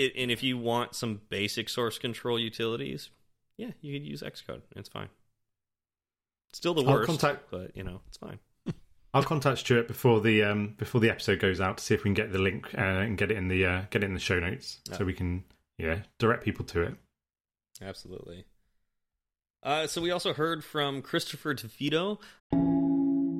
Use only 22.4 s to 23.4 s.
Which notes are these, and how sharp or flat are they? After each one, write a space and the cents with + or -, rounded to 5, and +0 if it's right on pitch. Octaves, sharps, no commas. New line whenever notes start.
E3 +30 C#4 -10